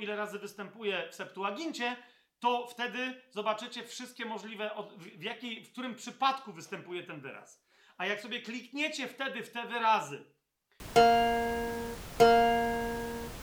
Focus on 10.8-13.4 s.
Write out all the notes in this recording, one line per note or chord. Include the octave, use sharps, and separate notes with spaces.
A#3
A#3